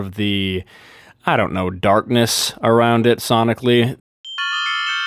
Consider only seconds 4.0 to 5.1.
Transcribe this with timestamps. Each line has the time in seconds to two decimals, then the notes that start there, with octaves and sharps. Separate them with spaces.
4.25 G7
4.38 C#6 F6 A6 D#7 F#7
4.52 D6 D#6 G7
4.66 E6 F6 A6 C7 C#7
4.86 F6 G6 C#7 E7 G7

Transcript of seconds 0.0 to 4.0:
of the I don't know darkness around it sonically